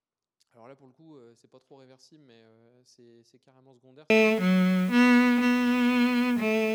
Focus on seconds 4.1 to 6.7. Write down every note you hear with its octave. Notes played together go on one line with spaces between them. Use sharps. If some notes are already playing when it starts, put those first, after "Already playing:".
Already playing: A3
F#3
B3
B3
A3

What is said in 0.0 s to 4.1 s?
Alors là, pour le coup, euh, c'est pas trop réversible, mais euh, c'est carrément secondaire.